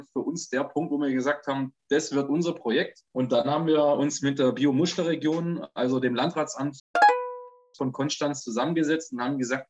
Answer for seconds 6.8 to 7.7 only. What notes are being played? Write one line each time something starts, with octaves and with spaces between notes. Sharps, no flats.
F5
G#5
B4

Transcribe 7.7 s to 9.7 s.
von Konstanz, zusammengesetzt und haben gesagt,